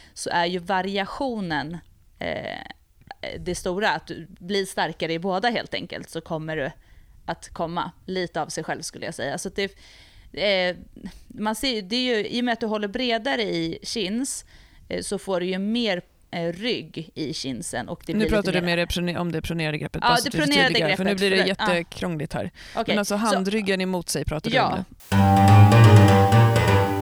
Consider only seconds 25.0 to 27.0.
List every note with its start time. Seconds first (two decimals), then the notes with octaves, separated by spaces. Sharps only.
25.12 G2
25.36 G2
25.48 G#2
25.72 A#2
25.84 G#2
25.96 G2
26.08 G2
26.32 A#2
26.56 F2
26.68 G2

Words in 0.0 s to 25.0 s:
så är ju variationen eh, det stora, att du blir starkare i båda helt enkelt, så kommer du att komma lite av sig själv skulle jag säga. Så det, eh, man ser, det är ju, I och med att du håller bredare i chins eh, så får du ju mer rygg i kinsen. Och det nu blir pratar lite du mer... om det pronerade greppet. Ja, så det pronerade tydligare, För nu greppet, blir det. Ja. jättekrångligt här. Okej, Men alltså så- handryggen emot sig pratar du om Ja,